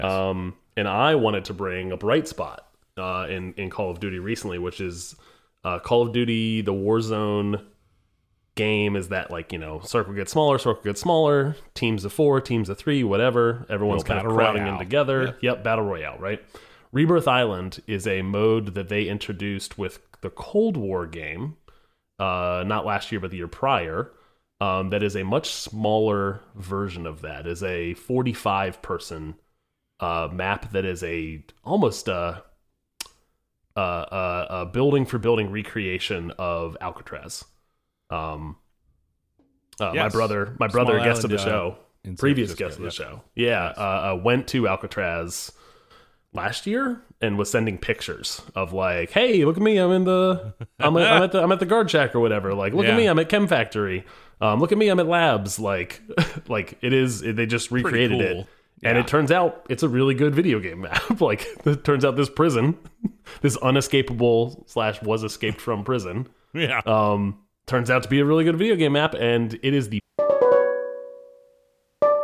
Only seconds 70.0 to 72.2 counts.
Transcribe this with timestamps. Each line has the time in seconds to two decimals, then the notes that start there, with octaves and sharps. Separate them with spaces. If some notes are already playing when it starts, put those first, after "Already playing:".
70.19 D5
70.30 C#5
70.42 B4
70.52 C#5
72.02 D5